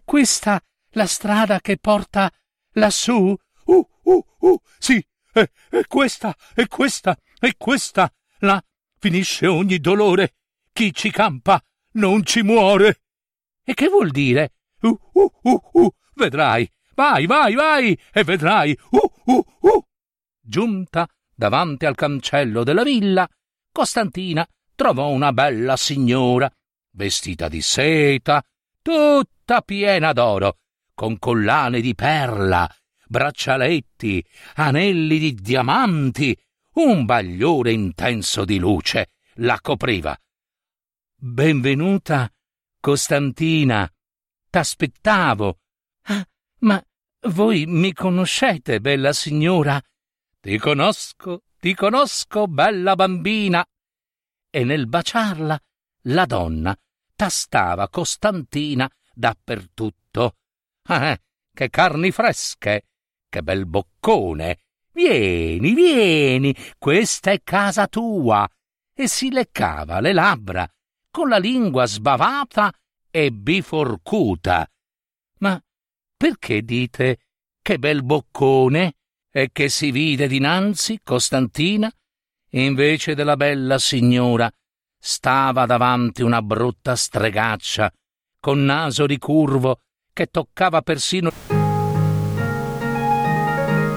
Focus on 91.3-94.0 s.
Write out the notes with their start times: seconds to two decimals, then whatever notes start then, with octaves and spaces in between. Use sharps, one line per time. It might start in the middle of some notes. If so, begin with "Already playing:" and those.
91.50 G#2 D#3 G#3 C#4 G#4
91.94 G#2 D#3 G#3 C#4
92.37 C#3 A#3 C#4 A#4
92.80 C#3 A#3 C#4 A#4
92.95 G#5
93.11 G#5
93.24 D#3 G#3 D#4 D#5
93.36 G#4
93.47 A#4
93.57 C#5
93.68 D#3 G#3 D#4 A#4
93.77 G#4